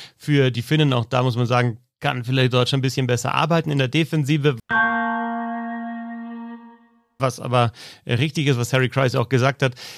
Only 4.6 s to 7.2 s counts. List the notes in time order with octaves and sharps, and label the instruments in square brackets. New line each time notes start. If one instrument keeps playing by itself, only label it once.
[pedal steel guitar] A#3 [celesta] A5 C#6 G6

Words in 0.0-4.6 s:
für die Finnen. Auch da muss man sagen, kann vielleicht Deutschland ein bisschen besser arbeiten in der Defensive,